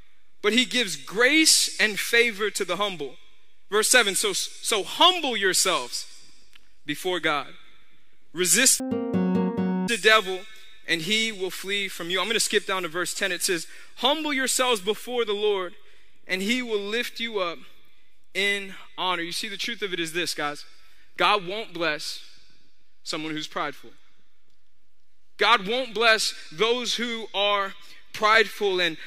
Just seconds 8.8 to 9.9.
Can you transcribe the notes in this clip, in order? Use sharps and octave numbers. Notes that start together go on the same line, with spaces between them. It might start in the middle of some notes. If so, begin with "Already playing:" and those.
Already playing: C4
A#3
F#3
A#3
F#3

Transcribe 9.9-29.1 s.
the devil, and he will flee from you. I'm going to skip down to verse 10. It says, Humble yourselves before the Lord, and he will lift you up in honor. You see, the truth of it is this, guys God won't bless someone who's prideful. God won't bless those who are prideful. And